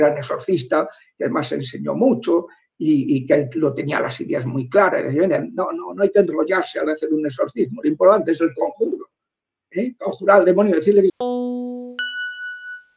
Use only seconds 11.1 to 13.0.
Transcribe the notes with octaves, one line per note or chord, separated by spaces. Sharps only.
B3
F#6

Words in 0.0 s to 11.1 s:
gran exorcista, que además enseñó mucho y, que lo tenía las ideas muy claras. No, no, no hay que enrollarse al hacer un exorcismo, lo importante es el conjuro. ¿eh? Conjurar al demonio decirle que